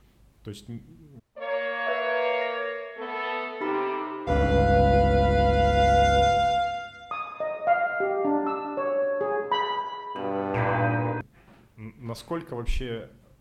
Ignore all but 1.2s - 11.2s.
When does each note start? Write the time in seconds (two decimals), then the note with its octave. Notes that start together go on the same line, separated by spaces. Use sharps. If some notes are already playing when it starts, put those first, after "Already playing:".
1.38 A#3 C#5
1.87 B4 E5
2.41 A#6
2.97 A3 B3 A4
3.60 C3 D#4 G4 B5
4.27 G1 C#2 B4 F5
7.11 D#6
7.40 D#5
7.67 F5
8.00 G4
8.25 D4
8.47 E6
8.77 C#5
9.21 G#4
9.52 B5
10.16 G2 B2
10.54 A#2 D3 D#4 B4